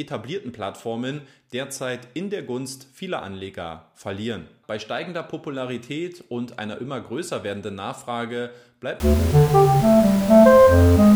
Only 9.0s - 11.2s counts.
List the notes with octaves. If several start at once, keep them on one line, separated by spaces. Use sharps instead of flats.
D2
E2
D3
G4
C#3
A3
G3
A3
C5
F2
G#3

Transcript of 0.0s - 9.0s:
etablierten Plattformen derzeit in der Gunst vieler Anleger verlieren. Bei steigender Popularität und einer immer größer werdenden Nachfrage bleibt